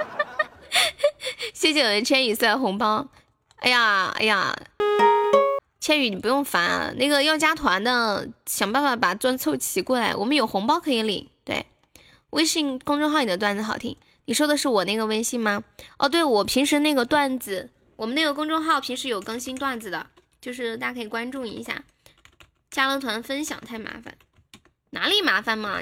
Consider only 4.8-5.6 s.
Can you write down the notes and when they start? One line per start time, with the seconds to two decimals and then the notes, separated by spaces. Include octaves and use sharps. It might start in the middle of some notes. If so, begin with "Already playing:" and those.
Already playing: G#4
4.99 A#4
5.33 C#5